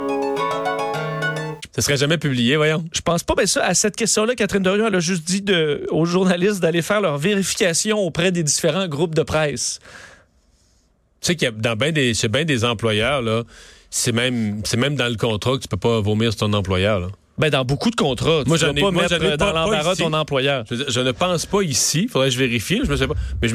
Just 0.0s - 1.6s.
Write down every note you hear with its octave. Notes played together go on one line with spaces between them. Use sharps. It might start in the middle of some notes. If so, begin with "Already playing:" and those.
Already playing: C#3 G#3 C#4
G#5
A5
E3 A3 C#4 G#5
E5
F#5
G#5
D#3 A3 C#4
F#5
A5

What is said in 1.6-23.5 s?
Ça serait jamais publié, voyons. Je pense pas, ben ça, à cette question-là, Catherine Dorion, elle a juste dit de, aux journalistes d'aller faire leur vérification auprès des différents groupes de presse. Tu sais qu'il y a dans ben des, chez bien des employeurs, là, c'est même, c'est même dans le contrat que tu peux pas vomir sur ton employeur, là. Ben, dans beaucoup de contrats, tu Moi, j'en ai- pas moi, mettre ai dans l'embarras ton employeur. Je, ne pense pas ici, faudrait que je vérifie, je me sais pas, mais je